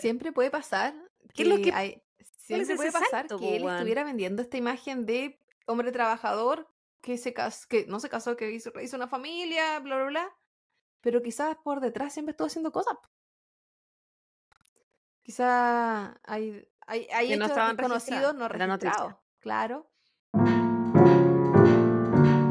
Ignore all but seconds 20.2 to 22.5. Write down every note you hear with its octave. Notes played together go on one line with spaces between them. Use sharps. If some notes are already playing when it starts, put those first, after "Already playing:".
A2 F3 A#3
C#3 F3 G#3 C#4 F#4
A#2 F3 A3 D4 G4
D3 F#3 A#3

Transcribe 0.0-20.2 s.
Siempre puede pasar ¿Qué es lo que que- hay- siempre puede pasar que él estuviera vendiendo esta imagen de hombre trabajador que se cas- que no se casó, que hizo, hizo una familia, bla, bla, bla. Pero quizás por detrás siempre estuvo haciendo cosas. Quizás hay, hay, hay Que no hechos estaban desconocidos, no registrados, claro.